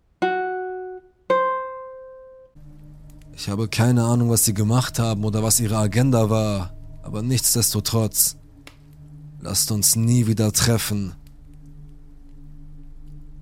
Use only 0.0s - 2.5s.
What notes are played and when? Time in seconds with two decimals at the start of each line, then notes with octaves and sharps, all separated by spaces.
0.22 F#4
1.30 C5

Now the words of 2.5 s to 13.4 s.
Ich habe keine Ahnung, was sie gemacht haben oder was ihre Agenda war, aber nichtsdestotrotz, lasst uns nie wieder treffen.